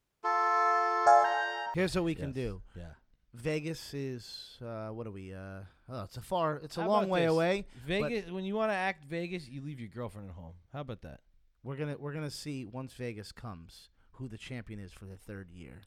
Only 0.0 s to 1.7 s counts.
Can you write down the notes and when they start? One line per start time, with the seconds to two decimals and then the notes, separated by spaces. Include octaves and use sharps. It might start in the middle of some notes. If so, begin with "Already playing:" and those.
0.24 F4 A4
1.06 D5 F5 G#5
1.24 A#5 G6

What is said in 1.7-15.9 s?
Here's what we can Yes. do. Yeah. Vegas is uh, what are we? Uh, oh, it's a far. It's a How long about way this? away. Vegas. When you want to act Vegas, you leave your girlfriend at home. How about that? We're gonna we're gonna see once Vegas comes who the champion is for the third year.